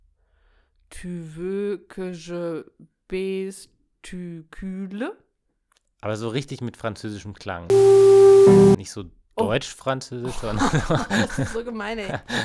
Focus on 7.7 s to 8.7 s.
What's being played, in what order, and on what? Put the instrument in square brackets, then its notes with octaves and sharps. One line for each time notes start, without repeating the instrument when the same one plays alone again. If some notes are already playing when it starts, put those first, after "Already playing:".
Already playing: [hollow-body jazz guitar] A#2 [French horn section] G4
[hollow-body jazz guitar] E2 B2 G3